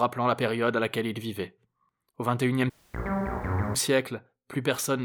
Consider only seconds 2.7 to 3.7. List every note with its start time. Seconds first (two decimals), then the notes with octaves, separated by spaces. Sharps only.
2.94 A#1
3.06 G3
3.26 B1
3.44 F#2
3.59 G#2